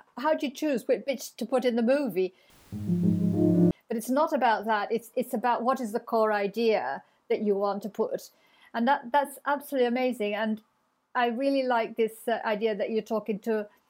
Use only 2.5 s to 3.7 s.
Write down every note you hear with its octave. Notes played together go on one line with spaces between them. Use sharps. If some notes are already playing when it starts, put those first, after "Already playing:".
G#2
F3
G#2
G#3
G#2 D#4 F4
F3
D4